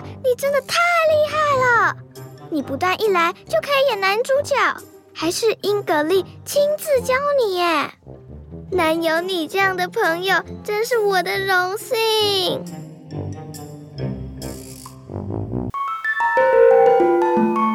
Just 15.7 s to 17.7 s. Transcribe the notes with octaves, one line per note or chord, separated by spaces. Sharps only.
C#6
E6
A6
A#5
C5
A#4
G5
B4
F4
A5
A3
C#6